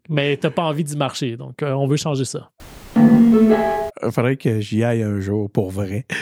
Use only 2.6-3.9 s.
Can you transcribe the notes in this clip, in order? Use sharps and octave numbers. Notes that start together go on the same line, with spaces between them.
F#2 A2 D3 D#3 A#3 B3
A#3
A3 A4
G4 G#4 E5 F5 G#5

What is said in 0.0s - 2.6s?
Mais t'as pas envie d'y marcher, donc euh, on veut changer ça.